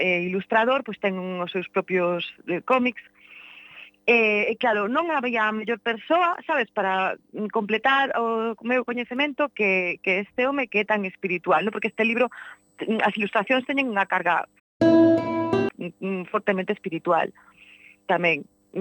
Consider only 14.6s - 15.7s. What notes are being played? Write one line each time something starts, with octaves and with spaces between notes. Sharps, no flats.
E4
E4
G4